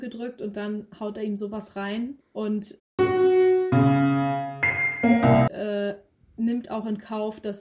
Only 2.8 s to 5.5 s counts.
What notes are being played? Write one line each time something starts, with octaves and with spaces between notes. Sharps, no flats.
F#4
C#3
C7
A#3
C2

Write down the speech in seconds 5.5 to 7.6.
äh, nimmt auch in Kauf, dass